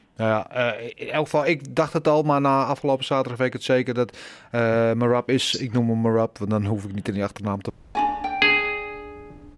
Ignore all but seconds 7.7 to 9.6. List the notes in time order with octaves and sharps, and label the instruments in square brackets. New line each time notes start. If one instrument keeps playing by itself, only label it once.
[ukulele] D4 F#4 G#5
G5
[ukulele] D4 [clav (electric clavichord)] G#4